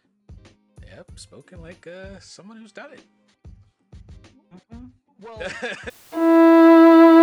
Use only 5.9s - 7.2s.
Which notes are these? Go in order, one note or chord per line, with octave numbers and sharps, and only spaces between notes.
E4